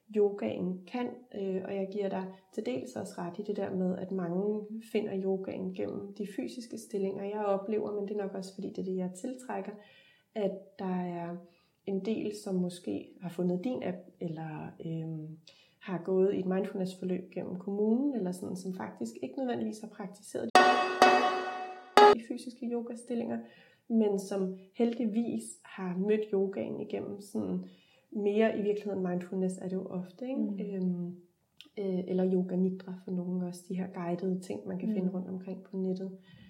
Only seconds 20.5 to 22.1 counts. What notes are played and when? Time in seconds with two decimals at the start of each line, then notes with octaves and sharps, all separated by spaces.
20.55 F#4
21.02 F#4
21.97 G#4